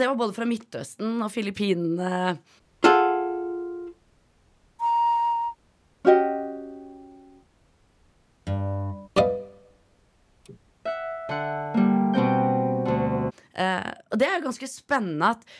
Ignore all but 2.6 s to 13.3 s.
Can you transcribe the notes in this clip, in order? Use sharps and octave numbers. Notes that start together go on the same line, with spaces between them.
F4 G#4 A4 F#5
A#5
C#4 F#4 G4 D#5
G2
G2 G3 B3 D5 D#5 F5
E5 F#5
D3 F#5
G3 A#3
B2 B3 C4 G5
D2 D3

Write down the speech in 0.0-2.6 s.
det var både fra Midtøsten og Filippinene.